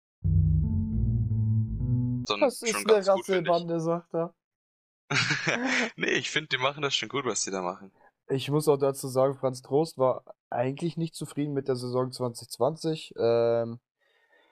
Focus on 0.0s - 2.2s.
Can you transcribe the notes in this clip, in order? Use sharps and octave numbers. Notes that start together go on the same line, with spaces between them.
F#1 C2 F#2 D#3
F#1 A3
A#1 G2
A2
G#1
B2